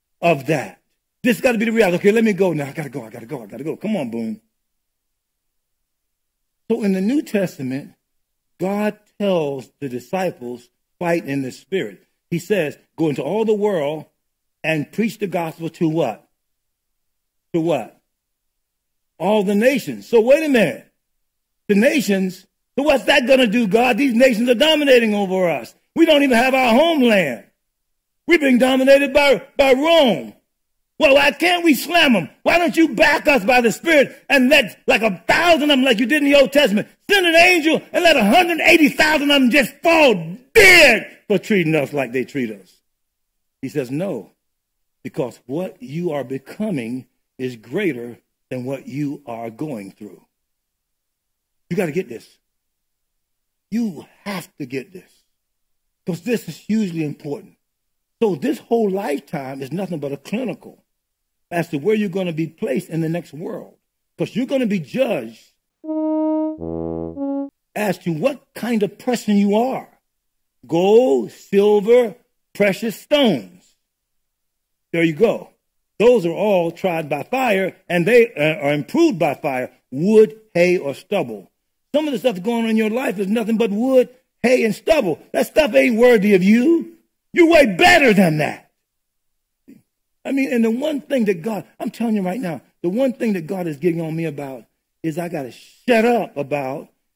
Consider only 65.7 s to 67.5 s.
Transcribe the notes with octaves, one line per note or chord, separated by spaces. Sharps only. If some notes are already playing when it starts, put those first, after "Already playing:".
D#4
E2
C#4